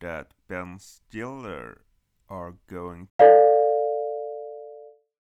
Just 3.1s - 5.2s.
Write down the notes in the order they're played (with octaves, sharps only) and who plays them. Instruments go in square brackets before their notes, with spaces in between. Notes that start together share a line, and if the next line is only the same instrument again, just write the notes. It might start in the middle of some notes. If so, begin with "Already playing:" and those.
[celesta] A4 D5 F5